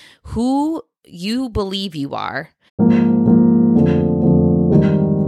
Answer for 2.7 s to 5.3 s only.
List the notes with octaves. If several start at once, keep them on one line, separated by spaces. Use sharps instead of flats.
G#2 F3 A#3
G#2 F3 A#3
F2 D3 F3 A3
F2 D3 F3 A3
G#2 D#3 G3